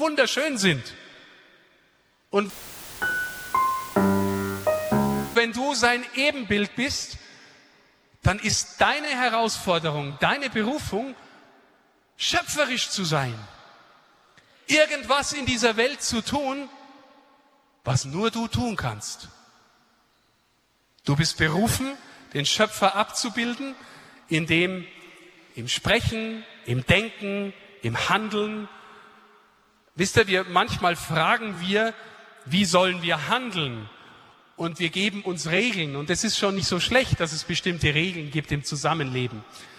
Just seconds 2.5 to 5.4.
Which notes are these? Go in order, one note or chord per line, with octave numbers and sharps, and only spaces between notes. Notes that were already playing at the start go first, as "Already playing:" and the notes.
F#6
C6
G2
D#5
C#2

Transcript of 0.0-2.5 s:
wunderschön sind. Und